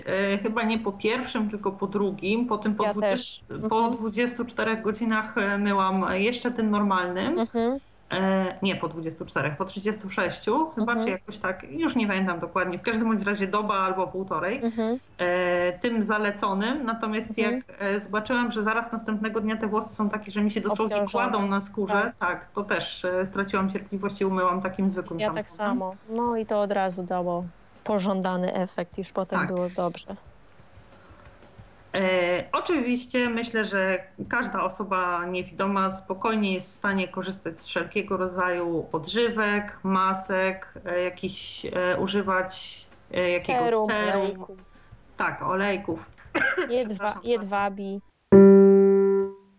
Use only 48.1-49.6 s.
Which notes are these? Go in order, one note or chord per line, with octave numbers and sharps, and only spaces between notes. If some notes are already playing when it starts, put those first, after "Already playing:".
G3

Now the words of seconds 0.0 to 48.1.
E, chyba nie po pierwszym, tylko po drugim. Po tym po, Ja 20, też. po Mhm. 24 godzinach e, myłam jeszcze tym normalnym. Mhm. E, nie po 24, po 36 chyba, Mhm. czy jakoś tak, już nie pamiętam dokładnie. W każdym bądź razie doba albo półtorej. Mhm. E, tym zaleconym. Natomiast Mhm. jak e, zobaczyłam, że zaraz następnego dnia te włosy są takie, że mi się dosłownie Obciążone. kładą na skórze, Tak. tak, to też straciłam cierpliwość i umyłam takim zwykłym Ja tak samo. No i to od razu dało pożądany efekt, już potem Tak. było dobrze. E, oczywiście myślę, że każda osoba niewidoma spokojnie jest w stanie korzystać z wszelkiego rodzaju odżywek, masek, e, jakichś e, używać jakiegoś Serum, serum, olejku, tak, olejków, jedwa, jedwabi.